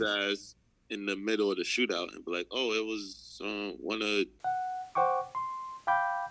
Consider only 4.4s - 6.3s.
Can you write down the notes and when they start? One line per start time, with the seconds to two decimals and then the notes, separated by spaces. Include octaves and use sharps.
4.44 F#5
4.95 C5 F#5 G5 C#6 D6
5.35 C6
5.87 F5 G5 B5 D6 G6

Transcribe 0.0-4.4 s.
ass in the middle of the shootout and be like, "Oh, it was uh, one of